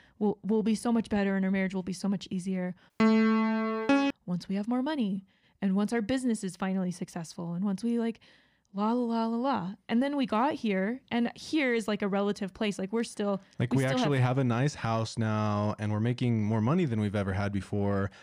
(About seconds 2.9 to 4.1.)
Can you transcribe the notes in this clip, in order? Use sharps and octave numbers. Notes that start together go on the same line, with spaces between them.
A3
C#4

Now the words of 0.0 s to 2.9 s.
we'll we'll be so much better, and our marriage will be so much easier